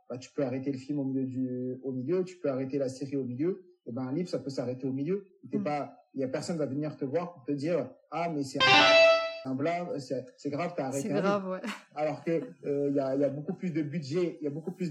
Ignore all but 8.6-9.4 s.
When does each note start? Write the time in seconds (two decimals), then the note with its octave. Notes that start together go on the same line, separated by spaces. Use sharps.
8.61 C5
8.67 G4
8.73 D4
8.80 E5